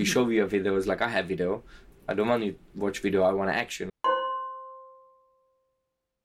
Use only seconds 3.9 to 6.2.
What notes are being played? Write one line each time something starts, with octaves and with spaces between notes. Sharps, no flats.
C5 C6